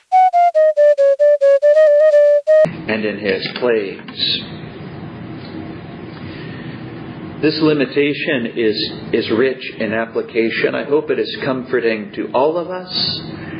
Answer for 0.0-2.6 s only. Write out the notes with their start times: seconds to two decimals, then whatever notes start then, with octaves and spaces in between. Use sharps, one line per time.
0.12 F#5
0.33 F5
0.55 D#5
0.77 D5
0.98 C#5
1.19 D5
1.41 C#5
1.62 D5
1.75 D#5
1.87 D5
2.00 D#5
2.12 D5
2.48 D#5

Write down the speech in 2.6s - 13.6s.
and in his plagues. This limitation is, is rich in application. I hope it is comforting to all of us.